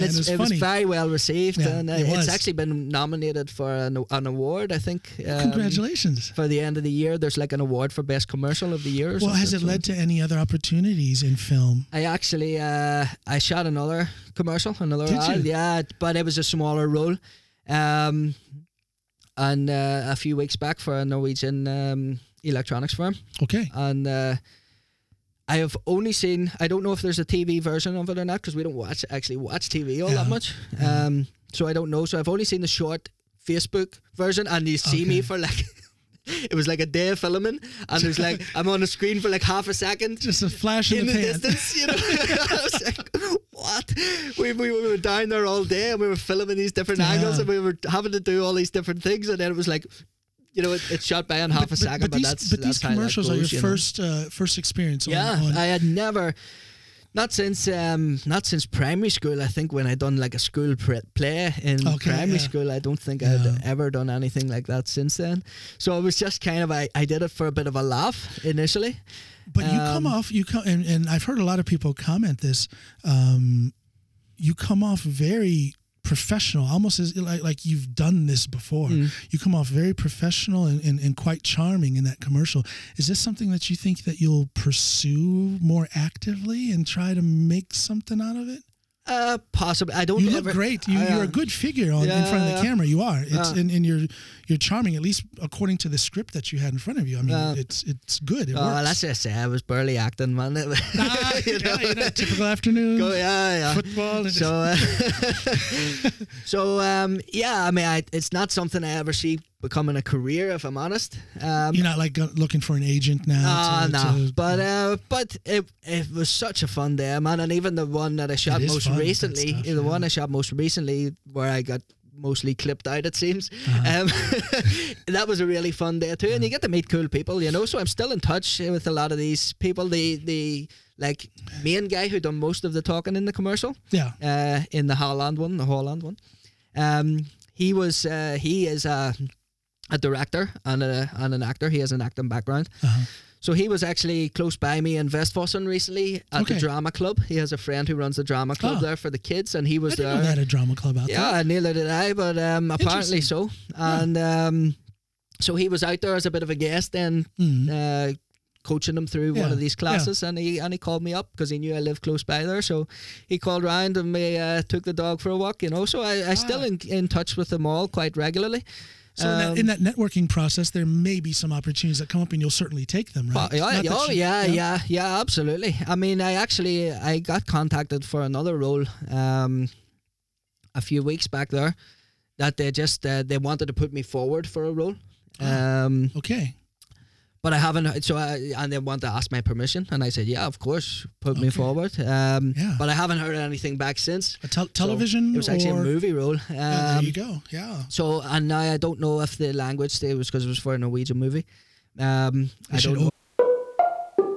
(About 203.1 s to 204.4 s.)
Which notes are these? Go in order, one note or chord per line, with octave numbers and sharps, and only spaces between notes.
B4
F5
G4